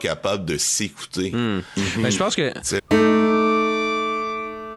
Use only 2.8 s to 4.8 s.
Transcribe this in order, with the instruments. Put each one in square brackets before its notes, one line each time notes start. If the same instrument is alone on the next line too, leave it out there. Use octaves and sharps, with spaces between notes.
[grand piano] A3 [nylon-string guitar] D#4 [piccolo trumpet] D6